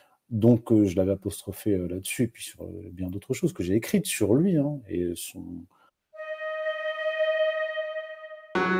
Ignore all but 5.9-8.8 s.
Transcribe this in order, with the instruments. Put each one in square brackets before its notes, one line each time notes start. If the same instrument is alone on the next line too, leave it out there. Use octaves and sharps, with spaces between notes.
[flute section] D#5
[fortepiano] F#3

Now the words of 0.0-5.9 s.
Donc, euh, je l'avais apostrophé euh, là-dessus, puis sur euh, bien d'autres choses que j'ai écrites sur lui, hein, et son,